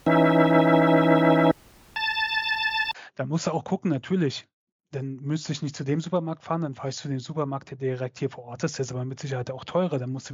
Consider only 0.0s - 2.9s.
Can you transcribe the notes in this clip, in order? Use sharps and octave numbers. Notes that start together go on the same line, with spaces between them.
E3 C#4 D#4 E5
A5 A6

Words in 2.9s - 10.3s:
Da musst du auch gucken, natürlich. Dann müsste ich nicht zu dem Supermarkt fahren, dann fahre ich zu dem Supermarkt, der direkt hier vor Ort ist, der ist aber mit Sicherheit auch teurer, dann musst du